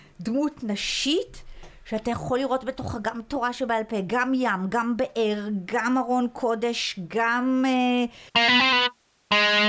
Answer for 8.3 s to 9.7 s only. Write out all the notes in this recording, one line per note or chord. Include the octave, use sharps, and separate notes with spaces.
A#3
B3
C4
B3
G#3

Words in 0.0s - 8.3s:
דמות נשית, שאתה יכול לראות בתוכה גם תורה שבעל פה, גם ים, גם באר, גם ארון קודש, גם אה,